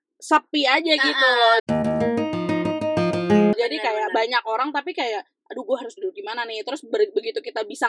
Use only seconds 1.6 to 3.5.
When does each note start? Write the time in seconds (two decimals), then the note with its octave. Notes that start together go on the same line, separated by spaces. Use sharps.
1.69 D#2
1.84 D#2
2.00 A#3
2.17 D#4
2.33 F3
2.49 D#4
2.65 D#4
2.81 D#4
2.97 F3
3.13 F3
3.30 G#3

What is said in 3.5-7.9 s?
Jadi bener, kayak bener. banyak orang tapi kayak aduh gue harus duduk di mana nih terus begitu kita bisa